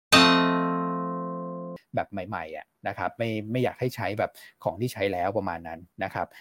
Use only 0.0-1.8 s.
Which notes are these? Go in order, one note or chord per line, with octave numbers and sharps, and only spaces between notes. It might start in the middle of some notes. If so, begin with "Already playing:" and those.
F3 A3 C4 D#5 A5